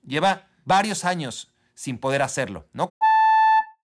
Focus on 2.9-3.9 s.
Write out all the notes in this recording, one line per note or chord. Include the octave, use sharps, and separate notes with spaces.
A5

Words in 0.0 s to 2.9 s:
Lleva varios años sin poder hacerlo, ¿no?